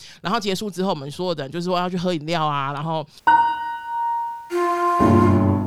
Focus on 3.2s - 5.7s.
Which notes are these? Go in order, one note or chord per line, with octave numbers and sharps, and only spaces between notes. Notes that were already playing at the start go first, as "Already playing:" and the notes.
A#5 F#6
F4
F#1 G2 B2